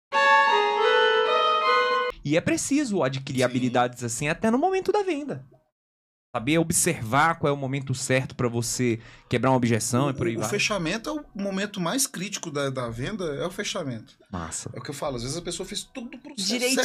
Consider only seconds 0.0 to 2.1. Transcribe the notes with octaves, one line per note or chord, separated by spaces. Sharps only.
C#5 A5
G#4 A#5
A4 B4
D#5
B4 C6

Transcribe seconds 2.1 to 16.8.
E é preciso adquirir Sim. habilidades assim até no momento da venda. Saber observar qual é o momento certo pra você quebrar uma objeção e por aí o, o vai. fechamento é o momento mais crítico da, da venda, é o fechamento. Massa. É o que eu falo, às vezes a pessoa fez todo o processo Direitinho.